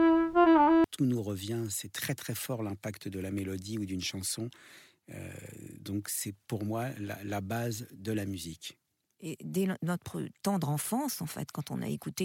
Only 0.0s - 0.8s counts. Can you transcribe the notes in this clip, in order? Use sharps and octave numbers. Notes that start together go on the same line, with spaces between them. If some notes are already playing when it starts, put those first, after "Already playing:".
Already playing: E4
F4
E4
D4
E4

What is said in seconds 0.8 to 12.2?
tout nous revient. C'est très très fort l'impact de la mélodie ou d'une chanson. Euh, donc c'est pour moi la base de la musique. Et dès notre tendre enfance, en fait, quand on a écouté